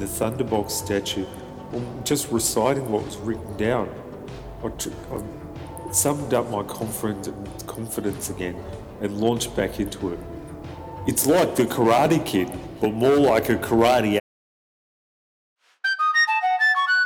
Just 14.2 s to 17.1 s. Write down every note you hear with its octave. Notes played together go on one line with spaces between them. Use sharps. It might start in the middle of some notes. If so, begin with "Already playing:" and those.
G6
D#6
A#6
A5
F#5
A6
C#6
F#6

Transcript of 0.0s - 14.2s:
Thunderbox statue, um, just reciting what was written down. I, summed up my confidence again and launched back into it. It's like the Karate Kid, but more like a karate